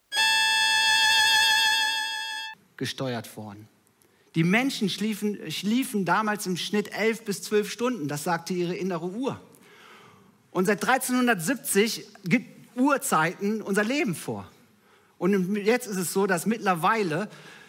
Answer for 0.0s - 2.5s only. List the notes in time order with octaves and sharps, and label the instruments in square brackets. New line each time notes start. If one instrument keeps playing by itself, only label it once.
[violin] A5 G#6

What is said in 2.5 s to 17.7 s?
gesteuert worden. Die Menschen schliefen, schliefen damals im Schnitt elf bis zwölf Stunden, das sagte ihre innere Uhr. Und seit 1370 gibt Uhrzeiten unser Leben vor. Und jetzt ist es so, dass mittlerweile